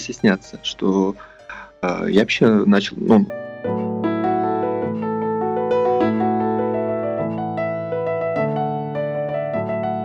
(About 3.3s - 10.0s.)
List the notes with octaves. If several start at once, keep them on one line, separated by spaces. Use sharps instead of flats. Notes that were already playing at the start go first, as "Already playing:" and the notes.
Already playing: B2 A3 D5
A2 F#3 A3 B4
E4
F#4
A4
B4
A2 E3 A3 B4
A4
A4
F#4
B4
B4
F#4
A2 A3 E4
F#4
A4
B4
E5
E5
D5
A2 E3 A3 E5
F#5
E5
B4
E5
E5
D3 A3 E5
F#5
D5
D5
D5
E5
A2 F#3 A3 E5
E5
F#5